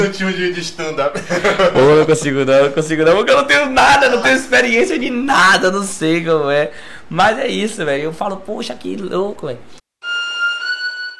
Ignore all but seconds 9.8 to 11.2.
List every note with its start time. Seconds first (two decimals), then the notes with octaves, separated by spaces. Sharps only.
10.05 F6
10.63 F#6